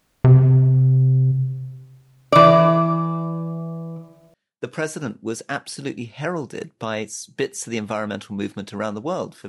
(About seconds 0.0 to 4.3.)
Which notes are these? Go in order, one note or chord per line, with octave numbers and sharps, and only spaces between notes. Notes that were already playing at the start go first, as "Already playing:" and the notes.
C3
E3 D5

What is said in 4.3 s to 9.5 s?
the president was absolutely heralded by bits of the environmental movement around the world for